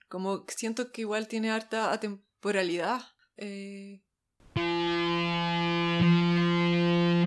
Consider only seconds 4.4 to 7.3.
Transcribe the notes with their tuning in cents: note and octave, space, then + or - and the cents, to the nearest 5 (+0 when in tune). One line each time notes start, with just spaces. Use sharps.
F3 -40
F3 -20